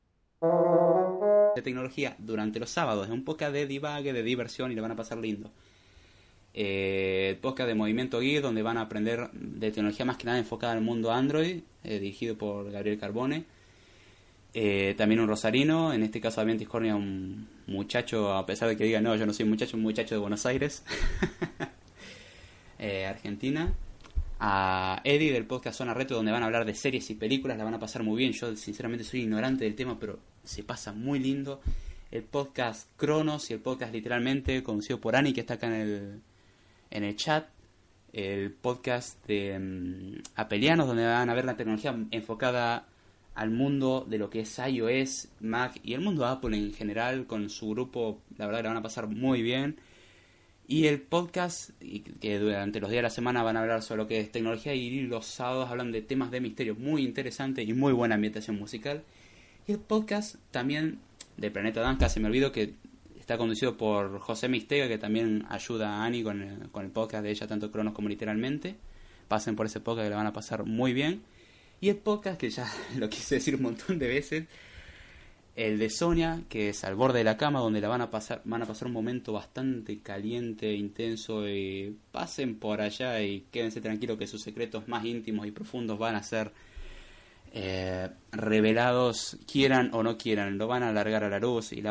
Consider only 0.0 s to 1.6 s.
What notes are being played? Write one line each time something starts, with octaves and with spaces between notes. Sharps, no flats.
E3
F3
E3
F3
E3
F3
E3
F#3
G#3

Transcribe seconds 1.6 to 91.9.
de tecnología durante los sábados, es un podcast de divague, de diversión y le van a pasar lindo. Eh, podcast de Movimiento Geek, donde van a aprender de tecnología más que nada enfocada al mundo Android, eh, dirigido por Gabriel Carbone. Eh, también un rosarino, en este caso Damián Tiscornia, un muchacho, a pesar de que diga no, yo no soy un muchacho, un muchacho de Buenos Aires, eh, Argentina. A Eddie del podcast Zona Retro, donde van a hablar de series y películas, la van a pasar muy bien. Yo, sinceramente, soy ignorante del tema, pero se pasa muy lindo. El podcast Cronos y el podcast Literalmente, conocido por Ani, que está acá en el, en el chat. El podcast de mm, Apelianos, donde van a ver la tecnología enfocada al mundo de lo que es iOS, Mac y el mundo Apple en general con su grupo, la verdad la van a pasar muy bien. Y el podcast, que durante los días de la semana van a hablar sobre lo que es tecnología y los sábados hablan de temas de misterio muy interesantes y muy buena ambientación musical. Y el podcast también de Planeta Dance, casi me olvido que está conducido por José Mistega, que también ayuda a Ani con el, con el podcast de ella, tanto Cronos como literalmente. Pasen por ese podcast que la van a pasar muy bien. Y el podcast, que ya lo quise decir un montón de veces, el de Sonia, que es al borde de la cama, donde la van a pasar, van a pasar un momento bastante caliente, intenso, y pasen por allá y quédense tranquilos que sus secretos más íntimos y profundos van a ser eh, revelados, quieran o no quieran, lo van a alargar a la luz y la